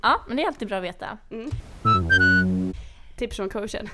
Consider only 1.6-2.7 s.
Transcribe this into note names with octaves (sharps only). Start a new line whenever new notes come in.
A2 E6
F#2
E2
F#2 G6
F#6